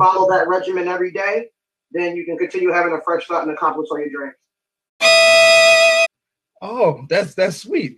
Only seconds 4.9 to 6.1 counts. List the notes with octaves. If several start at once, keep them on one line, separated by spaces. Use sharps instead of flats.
E5 D#6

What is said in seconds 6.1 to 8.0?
Oh, that's that's sweet.